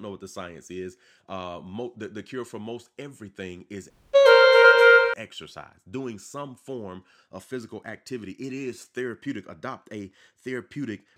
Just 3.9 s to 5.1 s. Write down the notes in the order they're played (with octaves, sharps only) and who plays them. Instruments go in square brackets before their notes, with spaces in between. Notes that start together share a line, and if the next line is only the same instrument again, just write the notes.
[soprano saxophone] C#5
[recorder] A#4 [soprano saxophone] C5
[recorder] A#4
[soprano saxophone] C5
[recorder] A#4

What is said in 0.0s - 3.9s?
know what the science is, uh, mo- the, the cure for most everything is